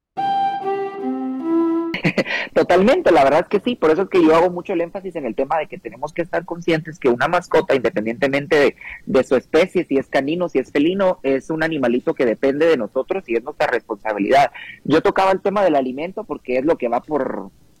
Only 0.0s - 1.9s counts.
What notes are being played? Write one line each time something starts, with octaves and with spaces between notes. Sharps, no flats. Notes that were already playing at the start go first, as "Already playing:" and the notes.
G5
G4
C4
E4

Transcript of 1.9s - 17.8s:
Totalmente, la verdad es que sí, por eso es que yo hago mucho el énfasis en el tema de que tenemos que estar conscientes que una mascota, independientemente de, de, su especie, si es canino, si es felino, es un animalito que depende de nosotros y es nuestra responsabilidad. Yo tocaba el tema del alimento porque es lo que va por,